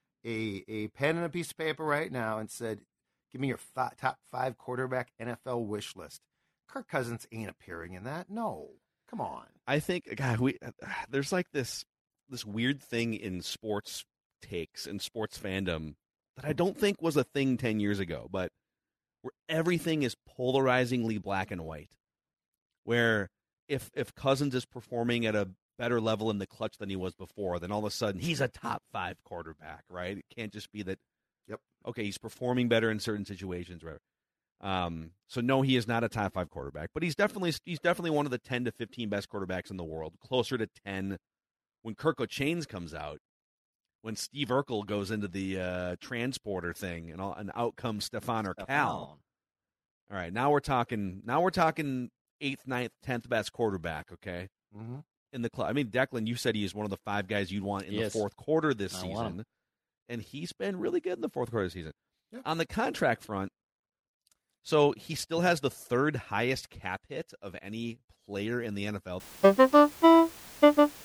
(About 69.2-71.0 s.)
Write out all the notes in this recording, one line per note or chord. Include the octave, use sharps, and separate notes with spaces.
G3
C4
D4
E4
D4
D4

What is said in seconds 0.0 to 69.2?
a a pen and a piece of paper right now and said, "Give me your fi- top five quarterback NFL wish list," Kirk Cousins ain't appearing in that. No, come on. I think God, we there's like this this weird thing in sports takes and sports fandom that I don't think was a thing 10 years ago, but where everything is polarizingly black and white. Where if if Cousins is performing at a better level in the clutch than he was before, then all of a sudden he's a top 5 quarterback, right? It can't just be that Yep. Okay, he's performing better in certain situations, right? Um, so no, he is not a top five quarterback, but he's definitely he's definitely one of the ten to fifteen best quarterbacks in the world, closer to ten when Kirk Chains comes out, when Steve Urkel goes into the uh, transporter thing, and all, and out comes Stefan Urquelle. All right, now we're talking. Now we're talking eighth, ninth, tenth best quarterback. Okay, Mm-hmm. In the club. I mean, Declan, you said he is one of the five guys you'd want in He the is. fourth quarter this I season, and he's been really good in the fourth quarter of the season. Yeah. On the contract front, so he still has the third highest cap hit of any player in the NFL